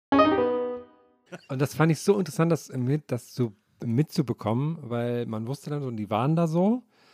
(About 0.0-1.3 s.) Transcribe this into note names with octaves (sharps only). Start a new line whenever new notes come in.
C#4
D#5
D#4
G4
B3